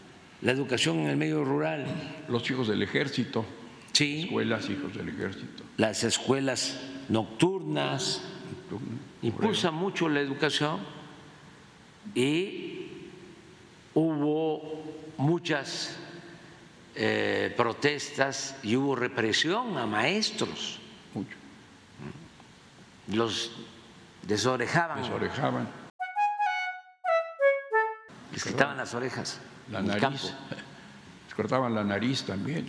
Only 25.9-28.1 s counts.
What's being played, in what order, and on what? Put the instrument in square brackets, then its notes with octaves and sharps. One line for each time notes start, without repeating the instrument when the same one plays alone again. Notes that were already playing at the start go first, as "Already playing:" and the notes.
[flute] F#5
G#5
G#5
F#5
F#5
E5
C#5
A4